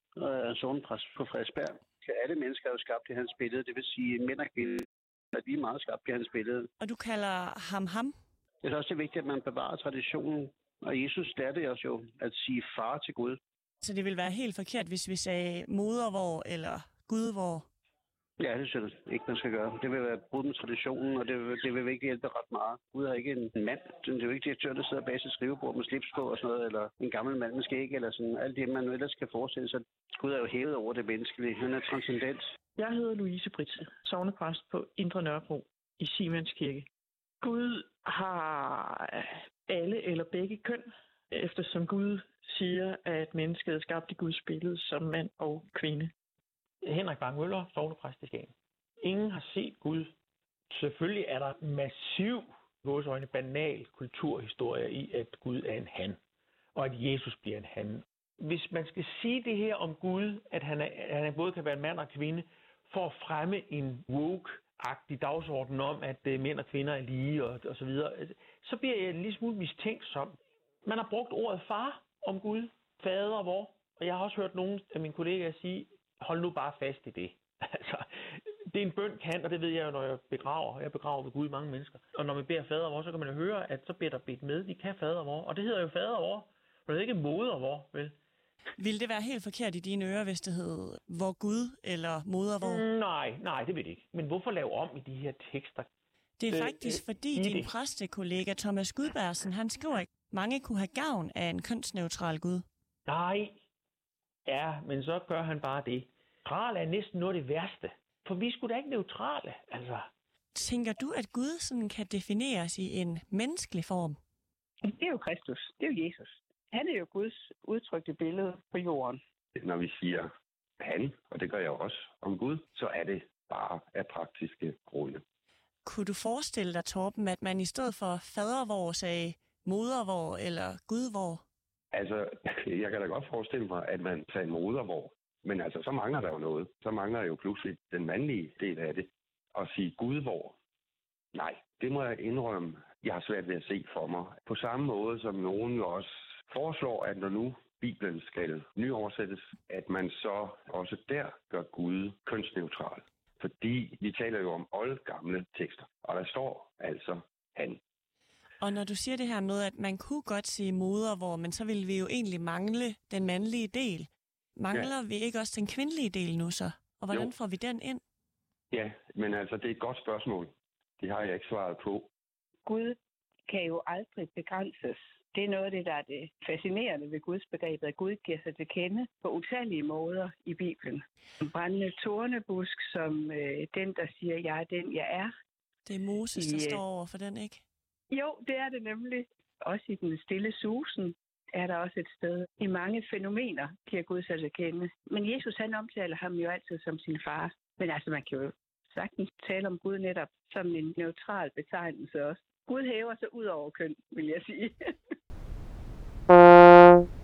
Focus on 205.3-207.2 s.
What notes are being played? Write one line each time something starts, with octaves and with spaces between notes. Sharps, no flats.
F3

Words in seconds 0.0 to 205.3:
og er sovnepræst på Frederiksberg. Alle mennesker er jo skabt i hans billede, det vil sige mænd og kvinder, at vi er meget skabt i hans billede. Og du kalder ham ham? Det er også vigtigt, at man bevarer traditionen, og Jesus lærte os jo at sige far til Gud. Så det ville være helt forkert, hvis vi sagde moder hvor eller Gud hvor. Ja, det synes jeg ikke, man skal gøre. Det vil være brud med traditionen, og det vil, det vil ikke hjælpe ret meget. Gud er ikke en mand. Det er jo ikke direktør, der sidder bag sit skrivebord med slips på og sådan noget, eller en gammel mand med skæg, eller sådan alt det, man ellers kan forestille sig. Gud er jo hævet over det menneskelige. Han er transcendent. Jeg hedder Louise Britse, sovnepræst på Indre Nørrebro i Siemens Kirke. Gud har alle eller begge køn, eftersom Gud siger, at mennesket er skabt i Guds billede som mand og kvinde. Henrik Bang Møller, sovnepræst i Skagen. Ingen har set Gud. Selvfølgelig er der massiv, vores øjne, banal kulturhistorie i, at Gud er en han, og at Jesus bliver en han. Hvis man skal sige det her om Gud, at han, er, at han både kan være en mand og kvinde, for at fremme en woke-agtig dagsorden om, at øh, mænd og kvinder er lige og, og så videre, øh, så bliver jeg en lille smule mistænksom. Man har brugt ordet far om Gud, fader hvor, og jeg har også hørt nogle af mine kollegaer sige, hold nu bare fast i det. Altså, det er en bøn kan, og det ved jeg jo, når jeg begraver. Jeg begraver ved Gud mange mennesker. Og når man beder fader vor, så kan man jo høre, at så beder der bedt med, vi kan fader vor. Og det hedder jo fader vor. Og det er ikke moder vor, vel? Vil det være helt forkert i dine ører, hvis det hed hvor Gud eller moder hvor? Mm, nej, nej, det vil det ikke. Men hvorfor lave om i de her tekster? Det er Øh, faktisk, øh, fordi i din det. præstekollega Thomas Gudbærsen, han skriver, at mange kunne have gavn af en kønsneutral Gud. Nej. Ja, men så gør han bare det. Neutral er næsten noget af det værste. For vi skulle da ikke neutrale, altså. Tænker du, at Gud sådan kan defineres i en menneskelig form? Det er jo Kristus. Det er jo Jesus. Han er jo Guds udtrykte billede på jorden. Når vi siger han, og det gør jeg også om Gud, så er det bare af praktiske grunde. Kunne du forestille dig, Torben, at man i stedet for fadervor sagde modervor eller gudvor? Altså, jeg kan da godt forestille mig, at man tager modervor, men altså, så mangler der jo noget. Så mangler jo pludselig den mandlige del af det. At sige gudvor, nej, det må jeg indrømme, jeg har svært ved at se for mig. På samme måde som nogen jo også foreslår, at når nu Bibelen skal nyoversættes, at man så også der gør Gud kønsneutral. Fordi vi taler jo om oldgamle tekster, og der står altså han. Og når du siger det her med, at man kunne godt sige modervor, men så ville vi jo egentlig mangle den mandlige del. Mangler ja. vi ikke også den kvindelige del nu så? Og hvordan Jo. får vi den ind? Ja, men altså, det er et godt spørgsmål. Det har jeg ikke svaret på. Gud kan jo aldrig begrænses. Det er noget af det, der er det fascinerende ved Guds begrebet, at Gud giver sig til kende på utallige måder i Bibelen. En brændende tornebusk, som øh, den, der siger, jeg er den, jeg er. Det er Moses, der Ja. står over for den, ikke? Jo, det er det nemlig. Også i den stille susen er der også et sted. I mange fænomener giver Gud sig til kende. Men Jesus han omtaler ham jo altid som sin far. Men altså, man kan jo sagtens tale om Gud netop som en neutral betegnelse også. Gud hæver sig ud over køn, vil jeg sige.